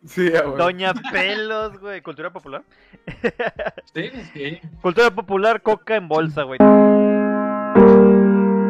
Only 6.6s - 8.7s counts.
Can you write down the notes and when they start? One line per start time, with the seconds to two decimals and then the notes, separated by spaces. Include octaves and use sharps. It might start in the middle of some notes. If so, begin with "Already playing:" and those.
Already playing: G#3 C4
7.75 G3 A#3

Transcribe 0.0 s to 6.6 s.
sí, güey. Doña Pelos, güey. Cultura popular. Sí, sí. Cultura popular, coca en bolsa, güey.